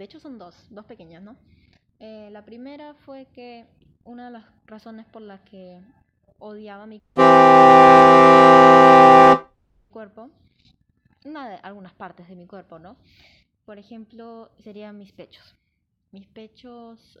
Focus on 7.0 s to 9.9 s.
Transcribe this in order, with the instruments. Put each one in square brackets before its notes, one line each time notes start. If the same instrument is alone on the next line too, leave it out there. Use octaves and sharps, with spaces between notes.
[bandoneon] E3 C4 G4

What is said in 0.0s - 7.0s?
hecho son dos, dos pequeñas, ¿no? Eh, la primera fue que una de las razones por las que odiaba mi